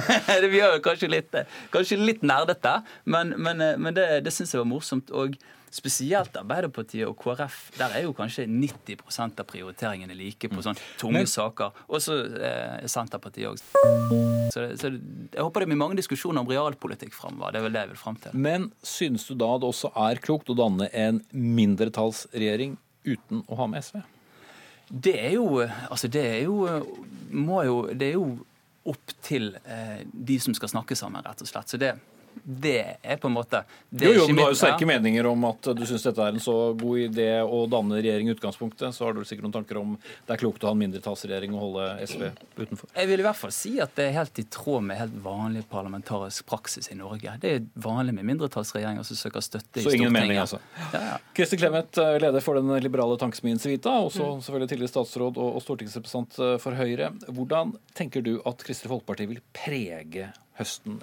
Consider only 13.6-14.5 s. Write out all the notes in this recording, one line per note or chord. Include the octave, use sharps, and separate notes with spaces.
C#5
A#2 D5
A#3